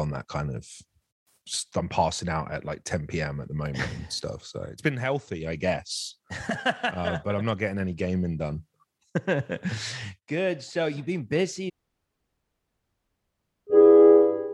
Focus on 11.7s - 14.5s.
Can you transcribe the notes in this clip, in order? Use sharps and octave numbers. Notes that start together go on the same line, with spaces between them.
G2 E4 G#4